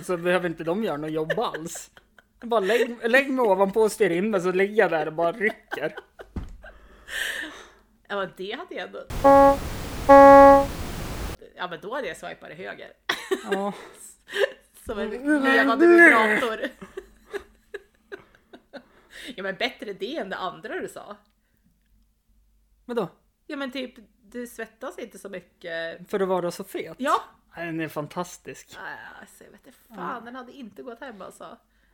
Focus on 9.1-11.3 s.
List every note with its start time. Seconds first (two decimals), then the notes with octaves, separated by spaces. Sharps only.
9.24 C#4
10.09 C#4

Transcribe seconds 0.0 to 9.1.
Så behöver inte de göra något jobb alls. Jag Bara lägg, lägg mig ovanpå och styr in mig så ligger jag där och bara rycker. Ja, men det hade jag